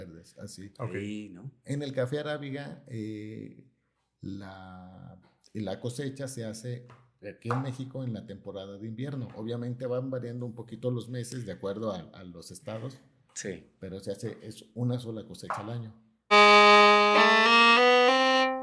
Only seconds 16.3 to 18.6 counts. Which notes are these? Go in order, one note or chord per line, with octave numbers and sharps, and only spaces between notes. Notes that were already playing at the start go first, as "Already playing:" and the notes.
Already playing: G#3
A3
A#3
B3
C4